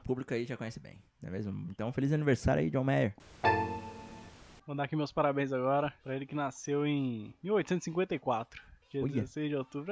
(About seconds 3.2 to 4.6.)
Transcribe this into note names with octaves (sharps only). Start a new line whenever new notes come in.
F#2 A2 A#3 A5 D#7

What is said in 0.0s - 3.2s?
O público aí já conhece bem, não é mesmo? Então, feliz aniversário aí, John Mayer.